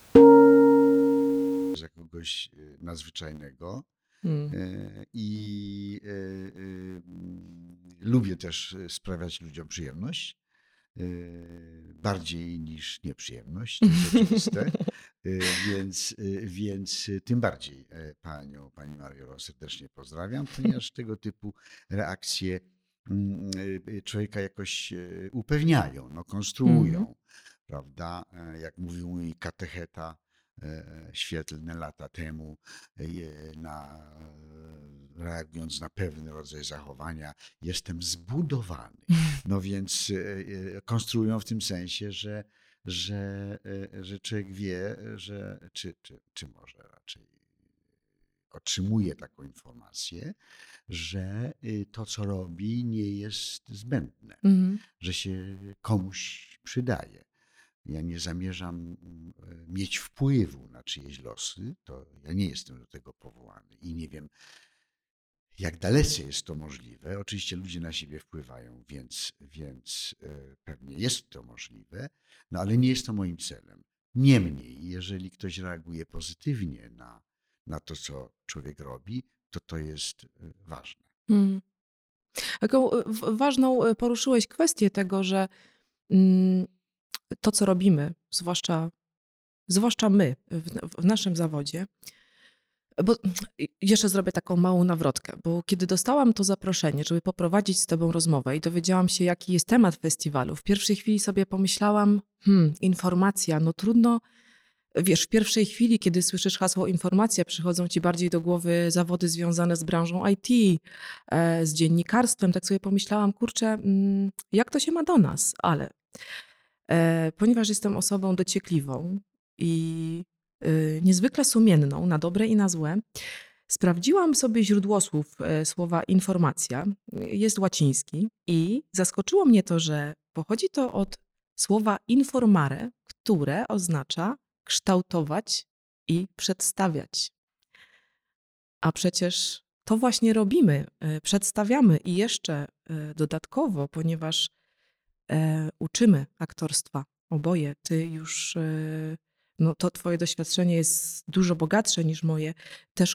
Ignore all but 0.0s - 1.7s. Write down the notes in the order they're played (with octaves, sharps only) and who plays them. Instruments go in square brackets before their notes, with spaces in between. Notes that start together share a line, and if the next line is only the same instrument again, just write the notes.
[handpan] C#4 A#4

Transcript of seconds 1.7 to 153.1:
za kogoś y, nadzwyczajnego. mm, y, I y, y, mm, lubię też y, sprawiać ludziom przyjemność. Y, Bardziej niż nieprzyjemność, oczywiste. Y, Więc, y, więc tym bardziej e, panią, pani Mariolo serdecznie pozdrawiam, ponieważ tego typu reakcje mm, człowieka jakoś y, upewniają, no, konstruują, Mhm. prawda? E, Jak mówił mój katecheta e, świetlne lata temu, e, na, reagując na pewny rodzaj zachowania, jestem zbudowany. No więc e, e, konstruują w tym sensie, że, że, e, że człowiek wie, że czy, czy, czy może raczej otrzymuje taką informację, że y, to, co robi, nie jest zbędne, mhm. że się komuś przydaje. Ja nie zamierzam e, mieć wpływu na czyjeś losy, to ja nie jestem do tego powołany i nie wiem, jak dalece jest to możliwe. Oczywiście ludzie na siebie wpływają, więc, więc e, pewnie jest to możliwe, no ale nie jest to moim celem. Niemniej, jeżeli ktoś reaguje pozytywnie na, na to, co człowiek robi, to to jest e, ważne. Mm. Taką ważną poruszyłeś kwestię tego, że mm, to, co robimy, zwłaszcza, zwłaszcza my w, w naszym zawodzie, bo jeszcze zrobię taką małą nawrotkę, bo kiedy dostałam to zaproszenie, żeby poprowadzić z Tobą rozmowę i dowiedziałam się, jaki jest temat festiwalu, w pierwszej chwili sobie pomyślałam, hmm, informacja, no trudno, wiesz, w pierwszej chwili, kiedy słyszysz hasło informacja, przychodzą Ci bardziej do głowy zawody związane z branżą IT, e, z dziennikarstwem, tak sobie pomyślałam, kurczę, mm, jak to się ma do nas, ale ponieważ jestem osobą dociekliwą i y, niezwykle sumienną, na dobre i na złe, sprawdziłam sobie źródłosłów e, słowa informacja, jest łaciński i zaskoczyło mnie to, że pochodzi to od słowa informare, które oznacza kształtować i przedstawiać. A przecież to właśnie robimy, e, przedstawiamy i jeszcze e, dodatkowo, ponieważ e, uczymy aktorstwa, oboje. Ty już, e, no to twoje doświadczenie jest dużo bogatsze niż moje, też